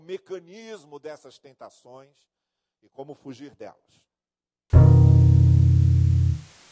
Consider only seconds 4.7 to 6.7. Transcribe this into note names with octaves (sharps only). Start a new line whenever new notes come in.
F2 B2 D#3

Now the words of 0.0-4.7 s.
mecanismo dessas tentações e como fugir delas.